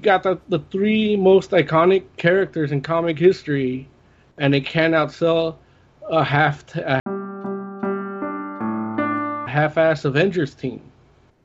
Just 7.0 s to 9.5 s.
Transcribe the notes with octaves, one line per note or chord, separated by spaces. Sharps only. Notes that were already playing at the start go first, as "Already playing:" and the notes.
G3
G3
G3
D4
A2
D4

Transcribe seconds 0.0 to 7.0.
got the the three most iconic characters in comic history, and it can't outsell a half a